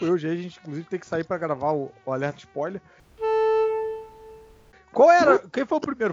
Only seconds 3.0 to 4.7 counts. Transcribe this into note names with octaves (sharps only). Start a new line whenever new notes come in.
A4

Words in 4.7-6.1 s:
Qual era? Quem foi o primeiro?